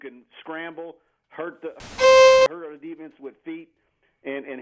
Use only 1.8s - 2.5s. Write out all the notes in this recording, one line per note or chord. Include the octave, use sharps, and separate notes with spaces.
C5